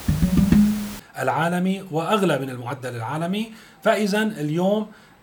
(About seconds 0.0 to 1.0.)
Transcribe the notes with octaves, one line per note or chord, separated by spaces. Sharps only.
D3
F#3
G3
G#3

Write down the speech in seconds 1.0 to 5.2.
العالمي وأغلى من المعدل العالمي. فاذا اليوم آه،